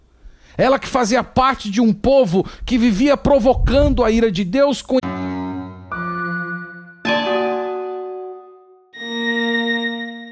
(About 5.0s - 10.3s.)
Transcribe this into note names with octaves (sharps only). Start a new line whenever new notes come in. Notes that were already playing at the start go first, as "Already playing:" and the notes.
F#2
F3 D6 F#6
A#3 D5 G#5 A5 C6
F#4 F#5 D#6
A#3 A#6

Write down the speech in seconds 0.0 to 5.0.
ela que fazia parte de um povo que vivia provocando a ira de Deus com